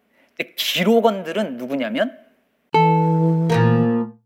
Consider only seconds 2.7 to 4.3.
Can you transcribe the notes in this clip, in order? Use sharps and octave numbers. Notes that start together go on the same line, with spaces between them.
E3 A4
A#2 F3 A#3